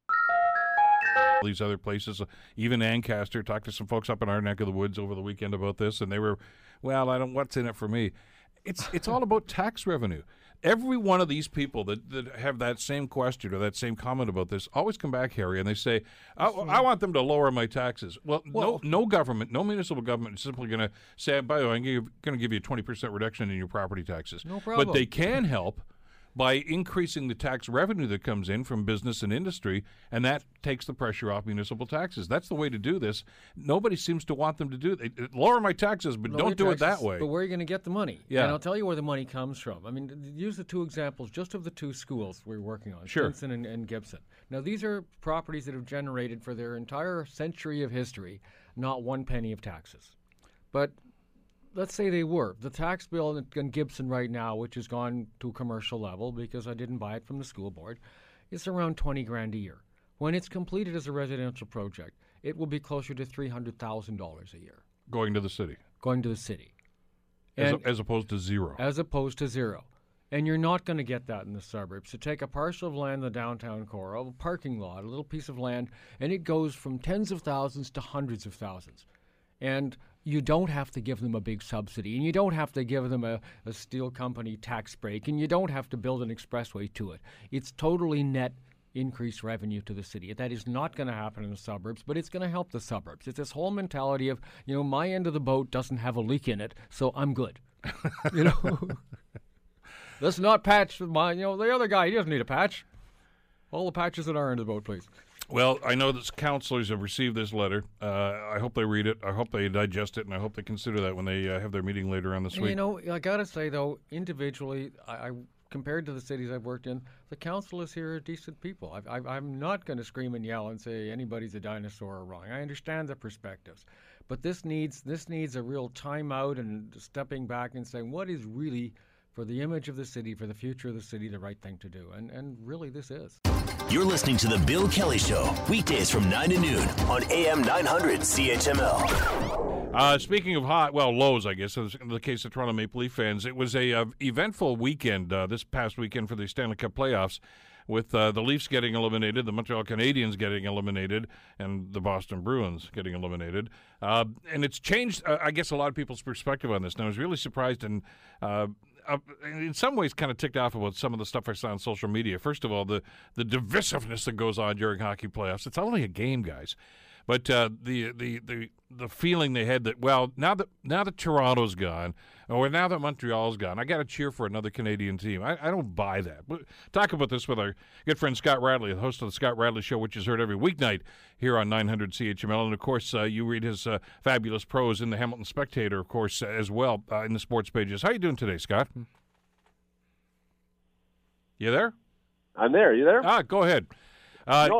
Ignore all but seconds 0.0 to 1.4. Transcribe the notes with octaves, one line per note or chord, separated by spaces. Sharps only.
E6 F6 A#6
F5
G#6
G#5
G6 A6 A#6 E7
C5 G#5 E6 G6